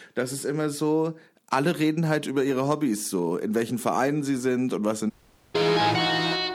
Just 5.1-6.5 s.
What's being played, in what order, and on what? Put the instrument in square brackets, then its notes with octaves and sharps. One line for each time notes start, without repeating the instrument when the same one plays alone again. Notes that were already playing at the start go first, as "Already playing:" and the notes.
[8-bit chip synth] E3 D#4 F4 [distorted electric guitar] G#4 C5
[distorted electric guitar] A2 G#5
F#4 F#5